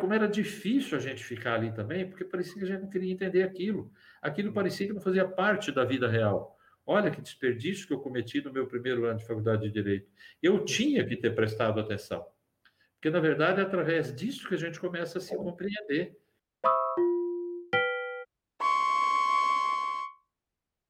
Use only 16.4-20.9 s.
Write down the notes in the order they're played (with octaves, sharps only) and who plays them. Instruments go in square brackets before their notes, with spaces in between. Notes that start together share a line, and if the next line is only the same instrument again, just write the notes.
[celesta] C5 E5 B5 C#6 D#6 E6
F4
B4 G5 F6 B6 D7 G7
[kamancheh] C6 C#6